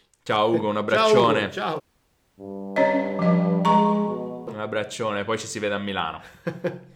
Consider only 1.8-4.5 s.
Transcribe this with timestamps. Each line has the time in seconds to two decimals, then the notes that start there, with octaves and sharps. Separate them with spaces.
2.39 G2
2.76 C#4 C#5 D#5
3.19 F3 D#5
3.65 G#3 A#5 C#6
4.07 B2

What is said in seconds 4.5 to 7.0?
un abbraccione, poi ci si vede a Milano.